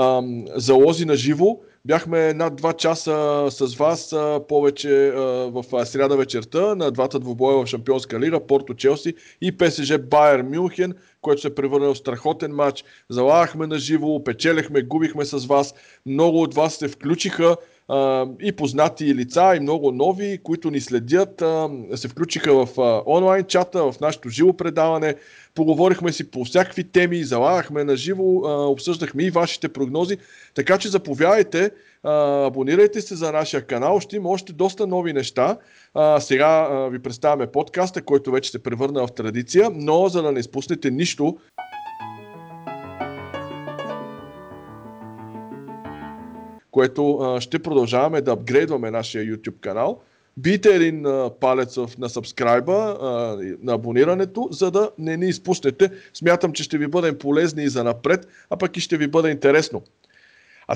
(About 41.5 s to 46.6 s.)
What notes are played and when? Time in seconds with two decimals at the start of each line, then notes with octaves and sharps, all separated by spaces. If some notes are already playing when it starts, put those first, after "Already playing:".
41.58 F#5
41.72 G#5
41.86 A5
42.00 A2 G#5 B5
42.17 G#3
42.34 E3
42.50 E3
42.67 C#3 E5 G#5
42.83 F#2
43.00 C#3 D5 F#5
43.17 F#2
43.34 D3 C#5
43.51 D3
43.67 D3 D5
43.79 C#5
43.84 A3
43.89 B4 D5
44.00 C#3
44.17 D2
44.35 F#3
44.51 D2
44.68 A2
44.85 A3
45.01 A2
45.18 A2
45.34 A3
45.51 C#3
45.68 A3
45.85 D2
46.01 A3
46.18 E2
46.35 A3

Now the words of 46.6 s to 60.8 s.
което а, ще продължаваме да апгрейдваме нашия YouTube канал, бийте един а, палец на сабскрайба, на абонирането, за да не ни изпуснете. Смятам, че ще ви бъдем полезни и за напред, а пък и ще ви бъде интересно. А